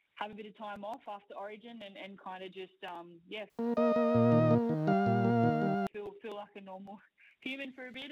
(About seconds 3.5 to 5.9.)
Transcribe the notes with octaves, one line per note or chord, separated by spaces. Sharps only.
A#3
A#3 D#5
A#3
A#2
D#3
A#3
D#3
G3 F5
A#2
A#3
D#3
G3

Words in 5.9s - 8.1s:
feel feel like a normal human for a bit.